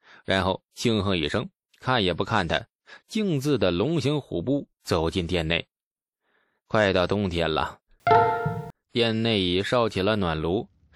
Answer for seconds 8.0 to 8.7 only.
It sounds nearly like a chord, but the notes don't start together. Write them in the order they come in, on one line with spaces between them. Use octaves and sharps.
F5 A4 A#4